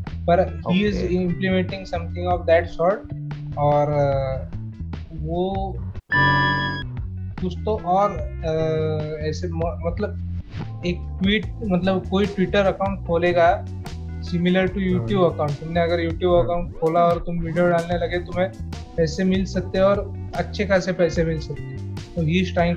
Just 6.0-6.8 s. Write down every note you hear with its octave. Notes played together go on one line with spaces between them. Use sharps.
F#1 D4 B5 G#6 A6